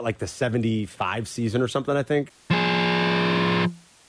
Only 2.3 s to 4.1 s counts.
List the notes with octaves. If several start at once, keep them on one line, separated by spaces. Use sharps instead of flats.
F3 G#4